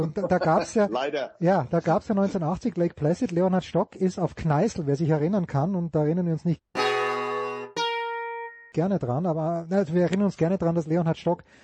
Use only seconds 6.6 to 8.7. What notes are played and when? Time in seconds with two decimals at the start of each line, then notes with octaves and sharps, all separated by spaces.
6.75 B2 B3 G#4
7.76 A#4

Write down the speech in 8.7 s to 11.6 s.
gerne dran, aber na, wir erinnern uns gerne dran, dass Leonhard Stock